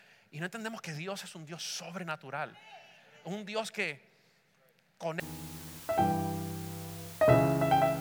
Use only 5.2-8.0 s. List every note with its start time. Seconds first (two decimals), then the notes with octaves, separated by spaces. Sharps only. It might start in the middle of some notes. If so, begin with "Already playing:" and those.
Already playing: E2 D#3
5.89 E5
5.98 G2 E3 G3 G5
7.21 D#5
7.28 C#2 C#3 E3 E5
7.61 E5
7.71 G5
7.82 E5